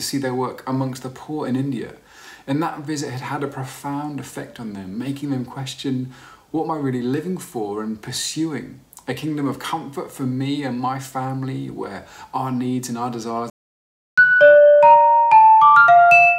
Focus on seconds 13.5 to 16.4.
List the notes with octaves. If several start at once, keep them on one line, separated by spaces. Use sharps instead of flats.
F#6
D5
A#5
A5
D6
F6
F5
E7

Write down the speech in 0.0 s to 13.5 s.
see their work amongst the poor in India. And that visit had had a profound effect on them, making them question what am I really living for and pursuing? A kingdom of comfort for me and my family, where our needs and our desires